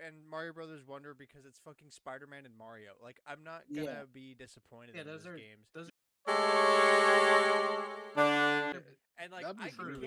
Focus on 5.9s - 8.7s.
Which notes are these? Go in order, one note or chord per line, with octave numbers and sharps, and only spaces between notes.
G#3 A3 G4 A4 C#5
D3 D4